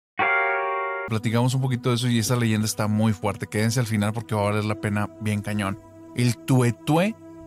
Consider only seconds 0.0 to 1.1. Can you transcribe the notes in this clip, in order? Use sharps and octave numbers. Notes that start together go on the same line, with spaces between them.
F#4 G4 A#4 C#5 F5